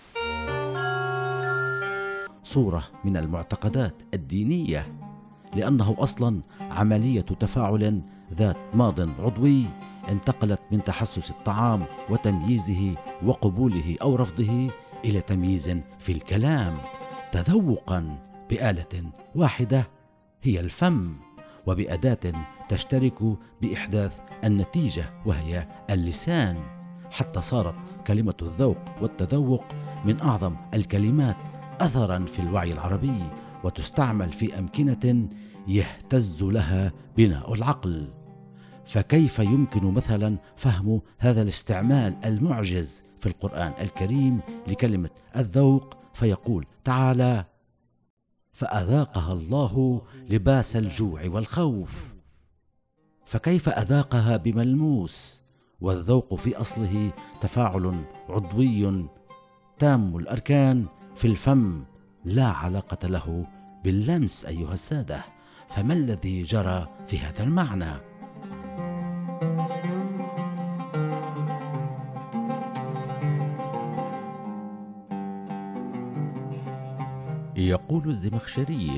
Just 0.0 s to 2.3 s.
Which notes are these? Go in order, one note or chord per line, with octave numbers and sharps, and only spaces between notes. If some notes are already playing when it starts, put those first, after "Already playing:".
D#2 A#4
C3 D4
F#4 F6 G#6 F#7
F6 A6
G3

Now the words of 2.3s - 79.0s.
صورة من المعتقدات الدينية لأنه أصلا عملية تفاعل ذات ماض عضوي انتقلت من تحسس الطعام وتمييزه وقبوله أو رفضه إلى تمييز في الكلام تذوقا بآلة واحدة هي الفم وبأداة تشترك بإحداث النتيجة وهي اللسان. حتى صارت كلمة الذوق والتذوق من أعظم الكلمات اثرا في الوعي العربي وتستعمل في أمكنة يهتز لها بناء العقل. فكيف يمكن مثلا فهم هذا الاستعمال المعجز في القرآن الكريم لكلمة الذوق؟ فيقول تعالى فأذاقها الله لباس الجوع والخوف. فكيف أذاقها بملموس؟ والذوق في أصله تفاعل عضوي تام الأركان. في الفم لا علاقة له باللمس أيها السادة فما الذي جرى في هذا المعنى؟ يقول الزمخشري